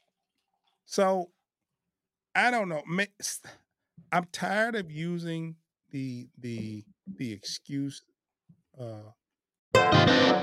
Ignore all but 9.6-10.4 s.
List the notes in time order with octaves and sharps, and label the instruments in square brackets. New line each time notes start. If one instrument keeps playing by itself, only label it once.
[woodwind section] F2 D3 [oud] C5
[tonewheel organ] G#2 C3 D#3 [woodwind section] F4 [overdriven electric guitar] G4 D#5
[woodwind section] F3 D4 [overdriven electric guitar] C4 D#4 [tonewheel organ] B4 D6
[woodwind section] F2 D3 F#3